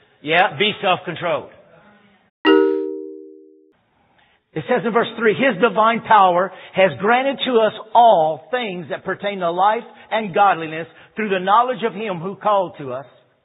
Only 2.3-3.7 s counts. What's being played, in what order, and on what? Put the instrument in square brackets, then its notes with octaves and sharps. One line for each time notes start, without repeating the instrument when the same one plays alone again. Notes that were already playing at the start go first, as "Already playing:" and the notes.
[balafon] D#4 G4 A#4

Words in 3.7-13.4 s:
It says in verse 3, His divine power has granted to us all things that pertain to life and godliness through the knowledge of Him who called to us,